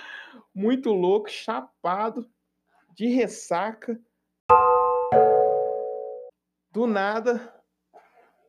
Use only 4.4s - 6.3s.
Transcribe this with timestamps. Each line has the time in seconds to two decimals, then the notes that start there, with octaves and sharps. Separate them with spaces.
4.49 B4 F#5 A5 C6 D#6 E7
5.12 A4 B4 C#5 D#5 F#5